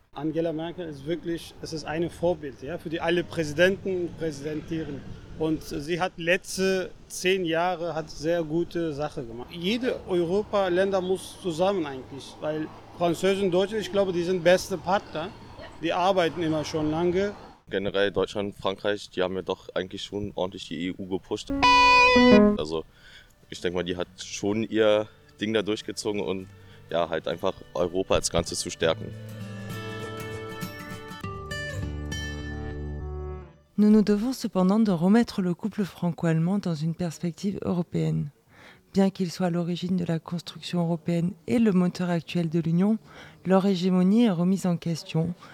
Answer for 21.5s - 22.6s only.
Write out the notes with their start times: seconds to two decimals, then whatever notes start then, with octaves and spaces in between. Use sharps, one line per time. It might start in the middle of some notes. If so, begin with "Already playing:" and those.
Already playing: C#4
21.64 B4
22.16 B3
22.31 G#3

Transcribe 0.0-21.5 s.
Angela Merkel ist wirklich, es ist eine Vorbild ja, für die alle Präsidenten Präsidentieren. Und sie hat letzte zehn Jahre hat sehr gute Sache gemacht. Jede Europa-Länder muss zusammen eigentlich, weil Französisch und Deutsch, ich glaube, die sind beste Partner. Die arbeiten immer schon lange. Generell Deutschland, Frankreich, die haben ja doch eigentlich schon ordentlich die EU gepusht.